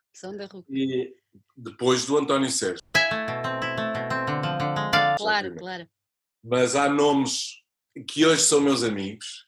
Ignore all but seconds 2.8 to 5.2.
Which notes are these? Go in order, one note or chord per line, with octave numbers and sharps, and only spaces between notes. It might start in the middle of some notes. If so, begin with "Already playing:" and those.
E4 E5 G#5
A3
B2
C4
E4
A3
B2
C4
D3
F3
D3
G#3
D3 D5 F5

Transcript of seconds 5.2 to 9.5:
Claro, obviamente. claro. Mas há nomes que hoje são meus amigos.